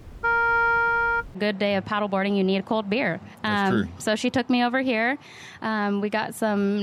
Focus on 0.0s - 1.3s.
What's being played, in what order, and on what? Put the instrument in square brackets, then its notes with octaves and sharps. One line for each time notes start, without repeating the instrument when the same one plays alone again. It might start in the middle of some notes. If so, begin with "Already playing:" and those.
[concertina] A#4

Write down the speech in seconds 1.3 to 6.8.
good day of paddleboarding, you need a cold beer. That's Um, true. So she took me over here. Um, we got some